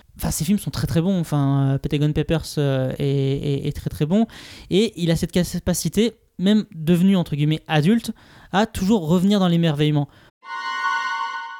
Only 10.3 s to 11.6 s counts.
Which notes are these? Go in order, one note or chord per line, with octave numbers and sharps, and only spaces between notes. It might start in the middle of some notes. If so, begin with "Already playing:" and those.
A#5 C6 C#6 F#6